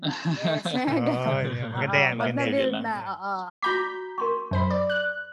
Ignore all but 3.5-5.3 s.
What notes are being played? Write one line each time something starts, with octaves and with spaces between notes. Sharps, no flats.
F#4 A#5 B5 D6 G6 B6
A#4 C6 C#6
F#2 C5 B5
D5
F#6